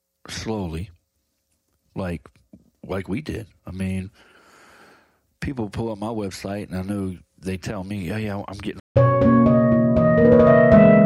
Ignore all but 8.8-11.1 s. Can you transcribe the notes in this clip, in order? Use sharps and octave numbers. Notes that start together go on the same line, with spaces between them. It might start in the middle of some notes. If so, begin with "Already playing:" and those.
B2 C#5
A#3 C#4 C#5
C#3 D#5
E3 A#3 E4
E3 D#5
A#4
A#3 D#4 B4
C#5
D#5
C#3 E5
E3 G#3 B3 E5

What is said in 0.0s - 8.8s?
slowly, like like we did. I mean, people pull up my website, and I know they tell me, "Yeah, yeah, I'm getting